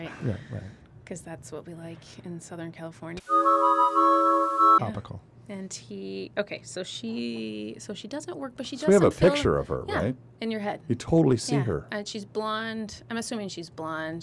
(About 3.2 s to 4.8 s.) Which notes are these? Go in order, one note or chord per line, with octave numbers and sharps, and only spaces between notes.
E4 G#4 C#5 D#6 F#6
C#6 E6
B5 D#6
B5 D#6
E4 G#4 C#5 C#6 E6
E4 G#4 C#5 C#6 E6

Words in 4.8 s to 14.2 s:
Topical. And he, okay, so she, so she doesn't work, but she So does. we have a picture of her, yeah, right? In your head. You totally see yeah. her. And she's blonde. I'm assuming she's blonde.